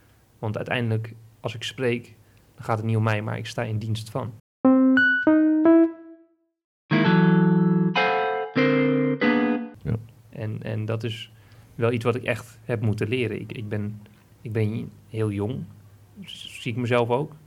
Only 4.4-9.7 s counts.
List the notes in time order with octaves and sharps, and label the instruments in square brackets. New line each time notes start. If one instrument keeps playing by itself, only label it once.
[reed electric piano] C4
F#6
D#4
E4
[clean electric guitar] D#3 G#3 A#3 E4
E3 F#3 A4
A4 C5 F5 F#5 G#5 B5
D3 C4 A#4 C5
A#3 B3 D4 G#4 B4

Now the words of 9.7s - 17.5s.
Ja. En, en dat is wel iets wat ik echt heb moeten leren. Ik, ik, ben, ik ben heel jong, zie ik mezelf ook.